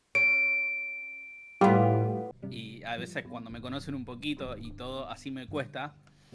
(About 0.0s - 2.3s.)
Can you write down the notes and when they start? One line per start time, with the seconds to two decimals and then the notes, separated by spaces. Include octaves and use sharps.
0.15 C#4 D7
1.61 A2 G3 B3 F4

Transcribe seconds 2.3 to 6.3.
y a veces cuando me conocen un poquito y todo así me cuesta,